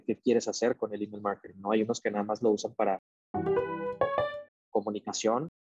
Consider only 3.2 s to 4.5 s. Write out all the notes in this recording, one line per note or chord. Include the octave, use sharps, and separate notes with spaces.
G2 E3 F#4
G4
B4
C#5
D5